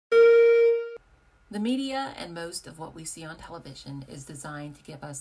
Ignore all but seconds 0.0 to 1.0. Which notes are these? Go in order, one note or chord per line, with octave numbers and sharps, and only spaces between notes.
A#4